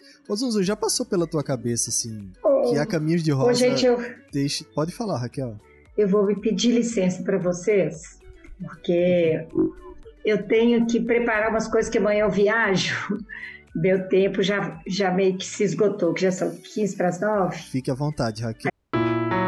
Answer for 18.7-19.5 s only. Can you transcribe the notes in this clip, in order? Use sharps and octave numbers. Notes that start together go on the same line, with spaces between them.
A#2 E4
F#3